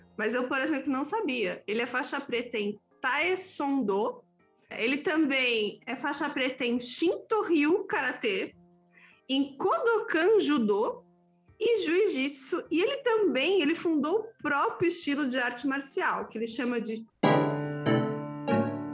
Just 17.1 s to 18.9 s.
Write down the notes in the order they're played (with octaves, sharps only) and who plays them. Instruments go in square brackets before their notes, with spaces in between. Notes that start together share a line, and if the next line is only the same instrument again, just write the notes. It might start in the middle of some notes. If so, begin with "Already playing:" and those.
[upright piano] D3 [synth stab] E3 G#3 C#4 E4 G4
[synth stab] C3 E3 A3 D4
A2 F#3 A#3 C#4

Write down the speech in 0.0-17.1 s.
Mas eu, por exemplo, não sabia. Ele é faixa preta em Taekwondo. Ele também é faixa preta em Shinto-ryu Karatê, em Kodokan Judo e Jiu-Jitsu. E ele também ele fundou o próprio estilo de arte marcial, que ele chama de